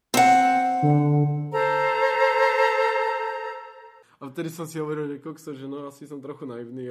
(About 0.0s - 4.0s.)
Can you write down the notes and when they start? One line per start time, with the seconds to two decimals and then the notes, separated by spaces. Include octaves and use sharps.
0.14 C4 F#5
0.82 D3
1.52 A4 C5 A#5